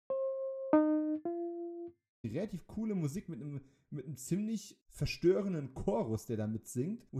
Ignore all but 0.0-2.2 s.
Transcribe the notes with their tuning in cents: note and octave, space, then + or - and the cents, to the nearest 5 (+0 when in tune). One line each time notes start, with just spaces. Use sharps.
C5 +35
D#4 -25
F4 -35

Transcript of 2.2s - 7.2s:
eine relativ coole Musik mit einem, mit einem ziemlich verstörenden Chorus, der da mitsingt, wo